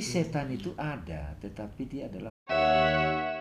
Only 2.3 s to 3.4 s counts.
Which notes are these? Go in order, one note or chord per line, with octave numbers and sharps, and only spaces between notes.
D#2 C#5 E5 F#5